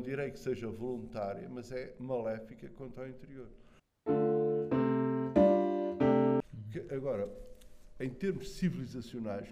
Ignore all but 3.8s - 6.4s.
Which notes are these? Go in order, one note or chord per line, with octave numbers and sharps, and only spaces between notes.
D3 A3 F4 A4
C3 A3 C4
G3 D4 F4
C3 A3 D4 G4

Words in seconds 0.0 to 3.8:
direi que seja voluntária, mas é maléfica quanto ao interior.